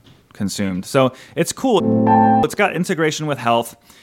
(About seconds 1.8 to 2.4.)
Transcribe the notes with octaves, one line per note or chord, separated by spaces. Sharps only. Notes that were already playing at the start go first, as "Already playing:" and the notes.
Already playing: A2 F#3 A3 C4
G5 A5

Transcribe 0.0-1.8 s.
consumed. So it's cool.